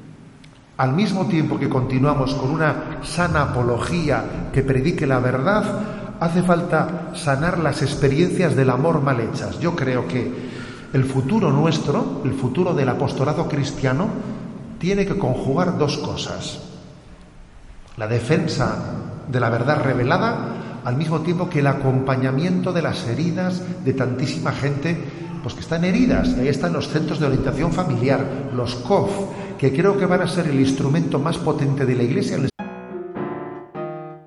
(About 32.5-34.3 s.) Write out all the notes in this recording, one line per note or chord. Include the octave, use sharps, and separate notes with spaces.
B1 G#5
F3 F#3
A1 F#2 A#2 D3 E3
D#3 F3 D#5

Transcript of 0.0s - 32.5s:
Al mismo tiempo que continuamos con una sana apología que predique la verdad, hace falta sanar las experiencias del amor mal hechas. Yo creo que el futuro nuestro, el futuro del apostolado cristiano, tiene que conjugar dos cosas. La defensa de la verdad revelada al mismo tiempo que el acompañamiento de las heridas de tantísima gente pues que están heridas. Ahí están los centros de orientación familiar, los COF, que creo que van a ser el instrumento más potente de la Iglesia en el